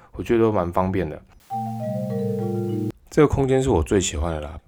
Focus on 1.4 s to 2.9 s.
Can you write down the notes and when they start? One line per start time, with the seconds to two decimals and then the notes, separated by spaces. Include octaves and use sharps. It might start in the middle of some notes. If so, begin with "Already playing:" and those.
1.50 A#2 A3 G5
1.66 F5
1.80 C3 G3 D#5
1.95 C5
2.10 A2 G3 A#4
2.19 A4
2.29 A4
2.39 A2 G3 F4
2.54 F4
2.69 A2 A3 D#4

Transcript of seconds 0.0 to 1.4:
我觉得都蛮方便的，